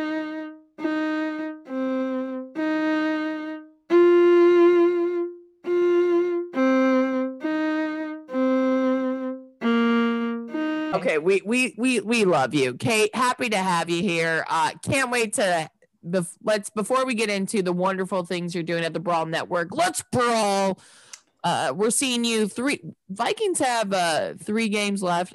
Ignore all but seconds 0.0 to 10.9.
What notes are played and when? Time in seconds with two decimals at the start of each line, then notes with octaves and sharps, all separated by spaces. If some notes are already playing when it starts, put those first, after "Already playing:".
Already playing: D#4
0.80 D#4
1.69 C4
2.57 D#4
3.90 F4
5.66 F4
6.55 C4
7.42 D#4
8.30 C4
9.63 A#3
10.51 D#4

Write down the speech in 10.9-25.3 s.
Okay, we we we we love you, Kate. Happy to have you here. Uh, can't wait to. Bef- let's before we get into the wonderful things you're doing at the Brawl Network. Let's brawl. Uh, we're seeing you three. Vikings have uh three games left.